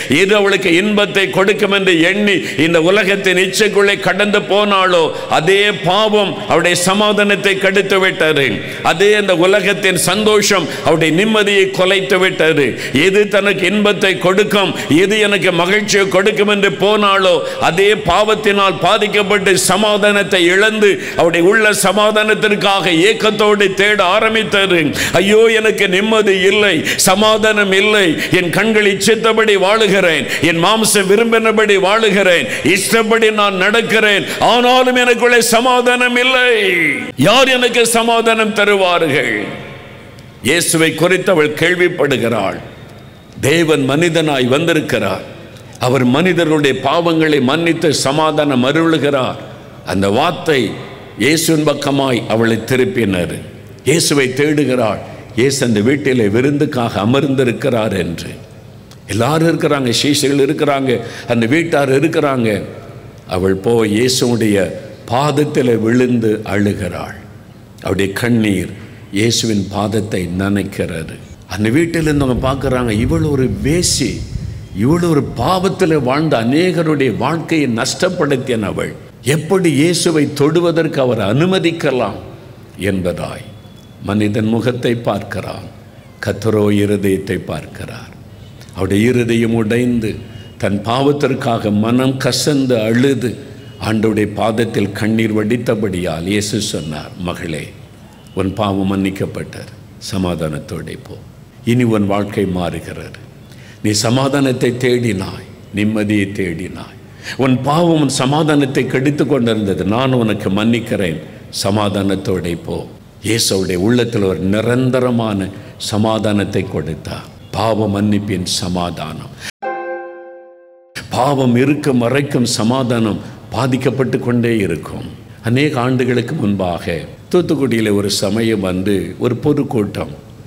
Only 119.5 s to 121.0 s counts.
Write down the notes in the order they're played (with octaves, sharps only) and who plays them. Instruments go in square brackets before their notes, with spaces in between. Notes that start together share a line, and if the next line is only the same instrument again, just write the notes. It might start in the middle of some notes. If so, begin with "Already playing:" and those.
[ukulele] F4 C5 G5